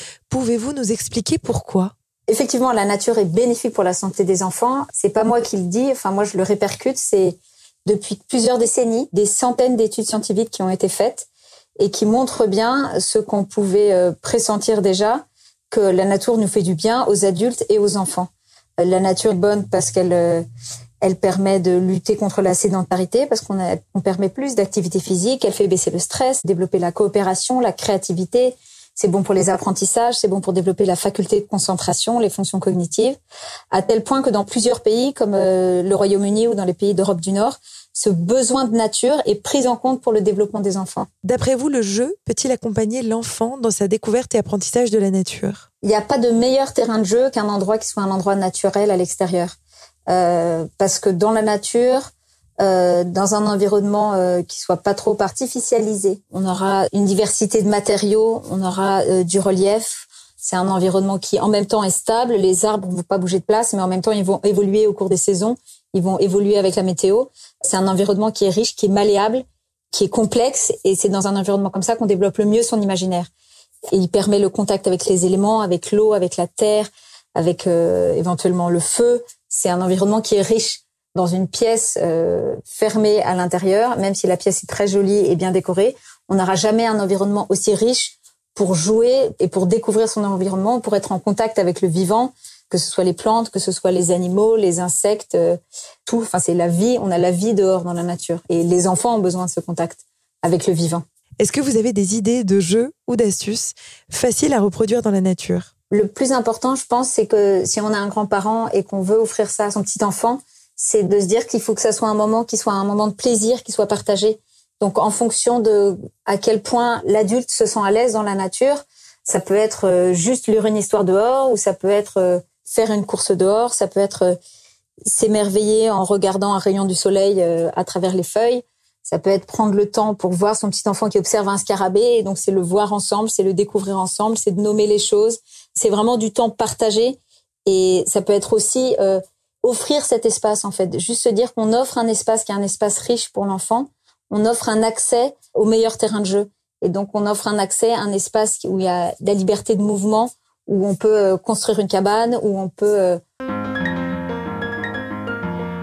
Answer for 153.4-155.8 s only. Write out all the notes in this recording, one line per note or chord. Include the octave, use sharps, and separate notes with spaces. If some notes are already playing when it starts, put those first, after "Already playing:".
Already playing: C4
G#2
C4
G#6
F2
A#6
C4
F2
A#3
G#2
A#3 G#6
G#6
G#2
A#6
C4 G#6
G#2
A#3 F6
F2
A#3